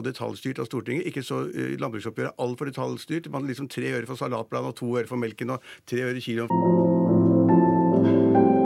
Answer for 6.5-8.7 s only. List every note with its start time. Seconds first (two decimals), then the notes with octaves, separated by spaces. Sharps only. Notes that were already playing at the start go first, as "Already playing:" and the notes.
Already playing: A2 F3 C4 A#5
6.62 A2 F3 C4
7.06 A2 F3 C4
7.49 A2 F3 C4 A5
7.92 A2 G3 C4
8.35 A2 G3 C4 G5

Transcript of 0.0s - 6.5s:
detaljstyrt av Stortinget. Ikke så uh, landbruksoppgjøret altfor detaljstyrt. Man liksom Tre øre for salatbladet og to øre for melken og tre øre kiloen